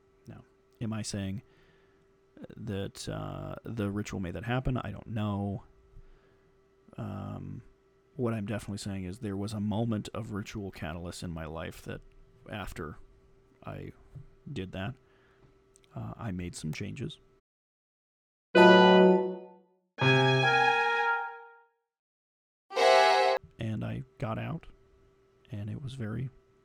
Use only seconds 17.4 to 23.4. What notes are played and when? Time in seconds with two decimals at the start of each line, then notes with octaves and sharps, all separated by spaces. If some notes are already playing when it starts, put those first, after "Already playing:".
18.56 A2 F#3 F4 B4 D#5 A5
20.01 C3 G#5
20.43 A#4 G5
22.74 G4 A#4 C5 E5 F#5 G#5